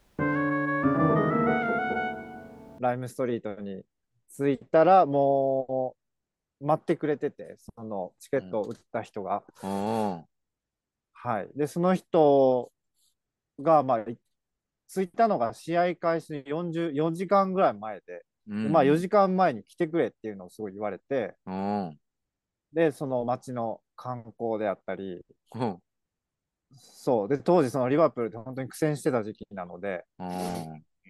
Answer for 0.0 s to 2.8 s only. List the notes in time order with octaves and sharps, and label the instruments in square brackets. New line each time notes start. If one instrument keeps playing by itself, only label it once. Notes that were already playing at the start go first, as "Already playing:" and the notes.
[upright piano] D3 [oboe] C5
[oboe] C#5
C#5
C#5
[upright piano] C#3 [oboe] D5
[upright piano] E3
[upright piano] D#3 [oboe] D5
[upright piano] A3
[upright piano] G#3 [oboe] D#5
[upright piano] A#3 [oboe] E5
[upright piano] A3 [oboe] F#5
[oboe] F5
[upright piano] A3
[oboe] F#5
[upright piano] A3
[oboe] F#5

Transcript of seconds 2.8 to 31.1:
ライムストリートに着いたら、もう、待ってくれてて、そのチケットを売った人が。うん。はい。で、その人が、まあ、い 着いたのが試合開始の40 4時間ぐらい前で、うんまあ4時間前に来てくれっていうのをすごい言われて、うん。で、その街の観光であったり、うん。そう。で、当時そのリバプールで本当に苦戦してた時期なので、うん。